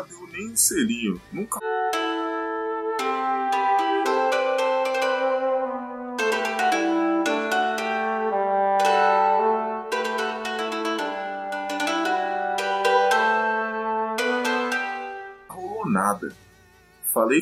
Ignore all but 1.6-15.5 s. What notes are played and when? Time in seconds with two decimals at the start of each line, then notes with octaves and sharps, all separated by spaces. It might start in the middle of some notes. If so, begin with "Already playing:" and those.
Already playing: F#4 A4
1.93 E4 A4
2.99 C4 G4
3.52 B3
3.79 E4
4.05 C4 A4 C5
4.32 B4 D5
4.58 A4 C5
4.85 D5
4.95 C5
5.02 B4 D5
5.65 B3
6.19 A3 A4 C5
6.32 G4 B4
6.45 G4
6.59 F#4
6.72 G3 E4
7.26 A3 D4
7.52 F#4
7.78 G4
8.31 G3
8.80 B4
8.85 F#4 A4
9.39 A3
9.92 A3 G4 B4
10.04 G4 B4
10.18 F#4 A4
10.45 F#4
10.59 E4
10.72 E4
10.85 E4
10.99 G3 D4
11.52 D4
11.70 D4
11.80 D4
11.87 E4
12.04 G3 F#4
12.58 G4 B4
12.85 G4 B4
13.11 A3 A4 C5
14.18 B3 B4 D5
14.45 A4 C5
14.72 G4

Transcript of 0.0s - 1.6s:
deu nem um selinho, nunca